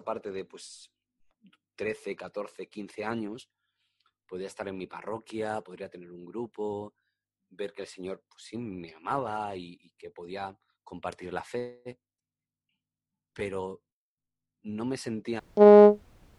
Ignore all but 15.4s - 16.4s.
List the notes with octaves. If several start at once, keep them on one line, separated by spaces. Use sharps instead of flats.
G#3